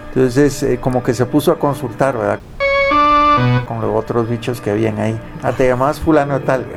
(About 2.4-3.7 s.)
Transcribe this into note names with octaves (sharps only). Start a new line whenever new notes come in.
C#5
D4
B2